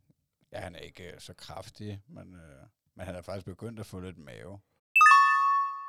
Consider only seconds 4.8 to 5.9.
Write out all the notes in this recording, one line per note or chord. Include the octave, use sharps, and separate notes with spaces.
E7
D#6
A6
C#6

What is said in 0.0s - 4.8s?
Ja, han er ikke øh, så kraftig, men, øh, men han er faktisk begyndt at få lidt mave.